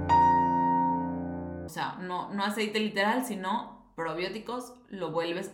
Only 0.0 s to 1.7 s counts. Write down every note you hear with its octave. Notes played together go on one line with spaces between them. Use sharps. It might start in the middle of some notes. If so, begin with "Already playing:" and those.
Already playing: F2 D3
A#5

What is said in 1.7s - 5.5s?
sea, no, no aceite literal, sino probióticos, lo vuelves